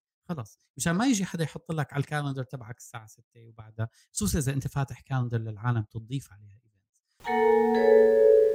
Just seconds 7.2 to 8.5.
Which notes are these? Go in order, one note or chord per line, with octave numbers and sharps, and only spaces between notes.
A#3 A4 A#4 F#5 G#5 A#5
G#4 A4 B4 C#5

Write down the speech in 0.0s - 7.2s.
خلص مشان ما يجي حدا يحط لك على ال calendar تبعك الساعة 6 وبعدها خصوصا إذا أنت فاتح calendar للعالم تضيف عليها event